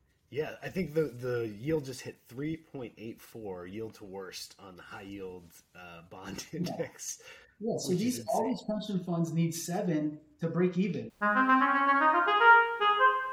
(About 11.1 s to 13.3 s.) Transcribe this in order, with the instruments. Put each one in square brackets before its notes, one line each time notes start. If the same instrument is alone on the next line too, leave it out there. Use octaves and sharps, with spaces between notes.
[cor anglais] G#3
C4
C4
C#4
C#4
C#4
D#4
F4
G#4
A#4
G#4
C5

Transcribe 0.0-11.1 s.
Yeah, I think the the yield just hit three point eight four yield to worst on the high yield uh, bond index. Yeah, so these all these pension funds need seven to break even.